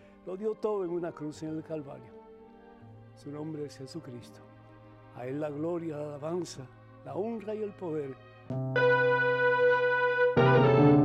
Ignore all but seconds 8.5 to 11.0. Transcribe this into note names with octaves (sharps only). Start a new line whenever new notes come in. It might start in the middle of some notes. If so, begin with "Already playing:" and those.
Already playing: C3
B4
C3 A#4
B4
C#3 A#4
A4
D3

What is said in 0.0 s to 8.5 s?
lo dio todo en una cruz en el Calvario. Su nombre es Jesucristo. A Él la gloria, la alabanza, la honra y el poder